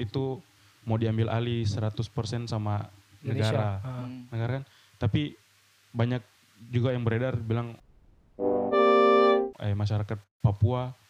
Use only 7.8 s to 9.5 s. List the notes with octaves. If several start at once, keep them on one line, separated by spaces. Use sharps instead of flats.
G2 B2
A#3 C4 G4 D5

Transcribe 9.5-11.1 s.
eh, masyarakat Papua